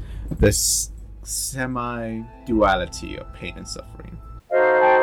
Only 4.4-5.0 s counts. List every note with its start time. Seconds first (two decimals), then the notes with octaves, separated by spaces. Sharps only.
4.50 D#4 F#4 A4 C5 D#5 F5
4.80 G5 A5